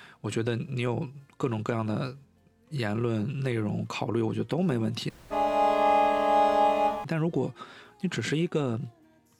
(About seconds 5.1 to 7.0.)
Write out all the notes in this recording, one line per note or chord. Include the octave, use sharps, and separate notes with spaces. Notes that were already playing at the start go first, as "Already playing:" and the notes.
G#3 A3 D4 G#4